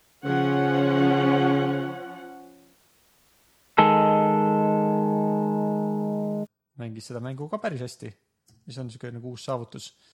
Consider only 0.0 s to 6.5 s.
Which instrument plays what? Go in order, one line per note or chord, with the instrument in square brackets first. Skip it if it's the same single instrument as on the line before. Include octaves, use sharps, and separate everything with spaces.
[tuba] C#3 [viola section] F3 C#4 F#5
[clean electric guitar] D#3 G#3 A4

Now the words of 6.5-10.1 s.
mängis seda mängu ka päris hästi, mis on sihuke nagu uus saavutus.